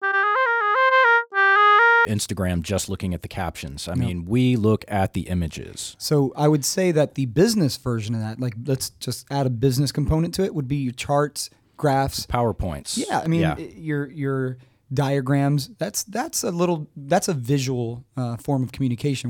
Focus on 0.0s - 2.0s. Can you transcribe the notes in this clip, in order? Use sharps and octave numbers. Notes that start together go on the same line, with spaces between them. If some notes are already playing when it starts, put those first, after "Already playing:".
G4
G4
G#4
C5
A#4
G#4
C5
C5
A#4
G4
G#4
A#4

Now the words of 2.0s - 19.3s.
Instagram just looking at the captions. I mean, we look at the images. So I would say that the business version of that, like let's just add a business component to it, would be your charts, graphs. PowerPoints. Yeah, I mean yeah. your your diagrams. That's that's a little that's a visual uh, form of communication